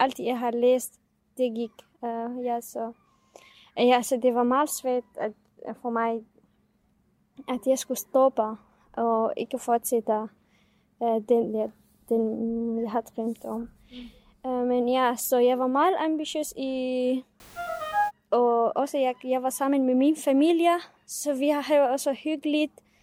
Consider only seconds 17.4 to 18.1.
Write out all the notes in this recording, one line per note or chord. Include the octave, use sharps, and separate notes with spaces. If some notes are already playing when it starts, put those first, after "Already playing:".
F5
E5
D#5
G#5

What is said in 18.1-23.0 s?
og også jeg, jeg var sammen med min familie, så vi har også hyggeligt.